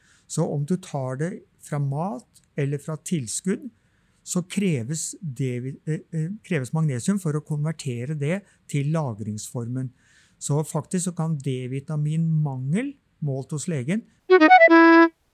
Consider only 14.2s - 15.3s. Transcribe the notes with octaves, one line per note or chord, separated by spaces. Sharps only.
F#4
D#4
F#5
E5
E4